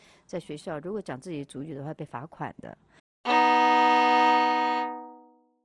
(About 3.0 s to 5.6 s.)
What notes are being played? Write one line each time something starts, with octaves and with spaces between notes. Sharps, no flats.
B3 D#4